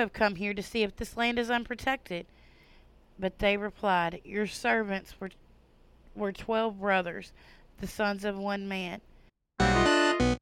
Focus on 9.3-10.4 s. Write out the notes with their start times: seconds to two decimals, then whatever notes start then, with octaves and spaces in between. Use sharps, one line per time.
9.60 B1 C3 G3 A#3 C4 F#5
9.74 A3 F4 D#5
9.85 D4 A5 F#6
10.20 B1 B3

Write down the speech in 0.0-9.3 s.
have come here to see if this land is unprotected. But they replied, Your servants were, were twelve brothers, the sons of one man,